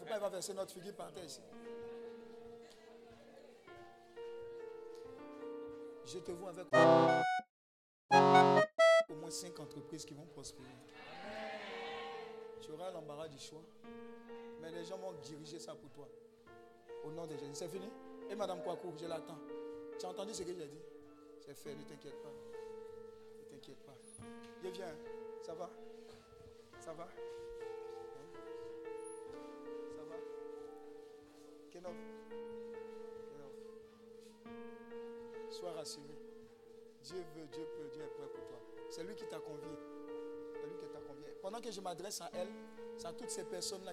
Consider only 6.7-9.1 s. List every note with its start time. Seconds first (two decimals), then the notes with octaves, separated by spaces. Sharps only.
6.73 C3 E3 D#5
7.08 F#5
8.11 C#3 F#3 G#5
8.34 F#5
8.56 D#5
8.79 E5